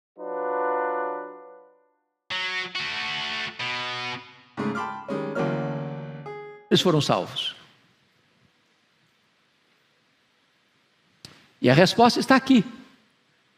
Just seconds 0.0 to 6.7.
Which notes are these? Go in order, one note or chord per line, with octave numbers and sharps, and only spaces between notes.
F#3 D4 F4 B4
F#3
A3 F#4
B2
G#2 C#3 G#3 A3
G5 A5 B5 C6 D6 F6
D#3 G3 G#3 C#4
A1 D2 F#3 A#3 C#4 F6
G#4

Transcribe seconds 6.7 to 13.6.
eles foram salvos? E a resposta está aqui.